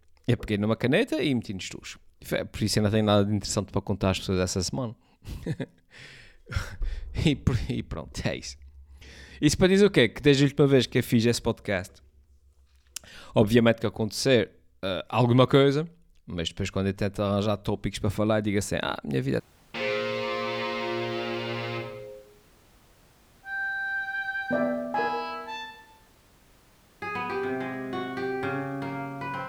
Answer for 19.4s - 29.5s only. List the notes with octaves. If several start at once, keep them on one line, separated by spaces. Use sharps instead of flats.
A#2 G#4 C5
G5
B3 D5 E5
E4 A#4 G#5
A5
G#4
B3
G4
C3
G#3
F#4
G4
C#3
A#3
B4
C4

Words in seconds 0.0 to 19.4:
eu peguei numa caneta e meti nos estudos. Por isso não tenho nada de interessante para contar às pessoas essa semana. e, e pronto, é isso. Isso para dizer o quê? Que desde a última vez que eu fiz esse podcast, obviamente que acontecer ah, alguma coisa, mas depois quando eu tento arranjar tópicos para falar, digo assim, ah, minha vida é